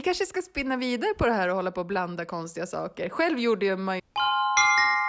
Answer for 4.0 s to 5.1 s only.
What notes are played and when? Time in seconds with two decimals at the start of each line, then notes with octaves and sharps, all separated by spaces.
4.16 G#5 C6 F6
4.57 G#5 D6 F6 C7
4.78 A#6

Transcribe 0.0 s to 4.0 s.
kanske ska spinna vidare på det här och hålla på och blanda konstiga saker. Själv gjorde man